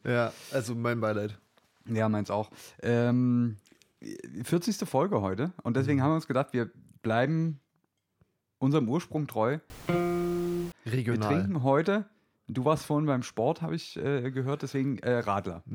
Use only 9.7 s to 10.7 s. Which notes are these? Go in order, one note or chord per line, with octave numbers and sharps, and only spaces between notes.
F3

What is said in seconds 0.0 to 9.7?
Ja, also mein Beileid. Ja, meins auch. Ähm, 40. Folge heute. Und deswegen Mhm. haben wir uns gedacht, wir bleiben unserem Ursprung treu.